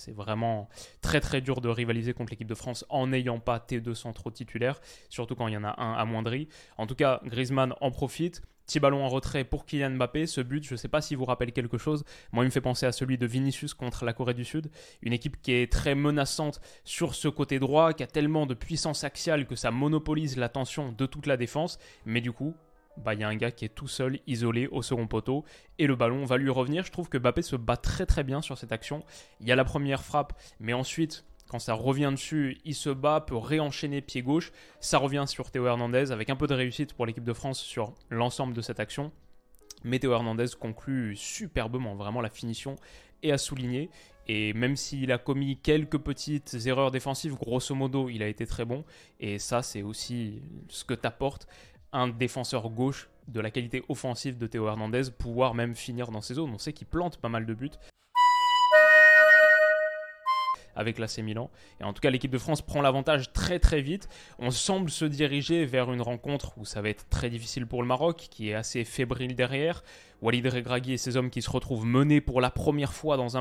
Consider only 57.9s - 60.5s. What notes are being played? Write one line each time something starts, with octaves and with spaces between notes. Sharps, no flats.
B5
D#5 F#6
C6